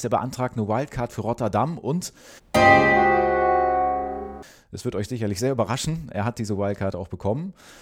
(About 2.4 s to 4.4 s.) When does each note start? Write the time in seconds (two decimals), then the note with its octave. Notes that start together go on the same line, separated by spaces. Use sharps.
2.54 C#2 F4 G4 G#4 C5 D#5
2.97 F#4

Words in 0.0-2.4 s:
Er beantragt eine Wildcard für Rotterdam und